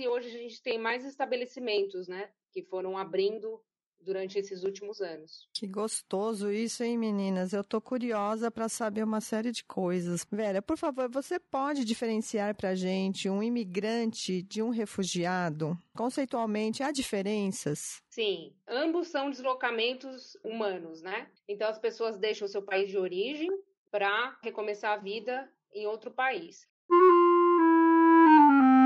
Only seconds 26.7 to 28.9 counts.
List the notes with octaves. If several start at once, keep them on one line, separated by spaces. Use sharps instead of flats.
F4
F#4
F4
E4
D#4
D4
C#4
C4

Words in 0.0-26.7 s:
e hoje a gente tem mais estabelecimentos, né, que foram abrindo durante esses últimos anos. Que gostoso isso, hein, meninas? Eu tô curiosa para saber uma série de coisas. Vera, por favor, você pode diferenciar para gente um imigrante de um refugiado? Conceitualmente, há diferenças? Sim, ambos são deslocamentos humanos, né? Então as pessoas deixam o seu país de origem para recomeçar a vida em outro país.